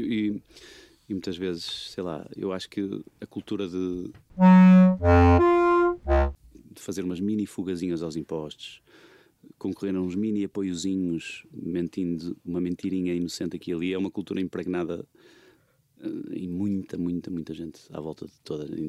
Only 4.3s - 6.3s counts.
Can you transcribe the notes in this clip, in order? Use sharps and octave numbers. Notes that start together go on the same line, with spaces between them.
F#3
F2
F4
C#2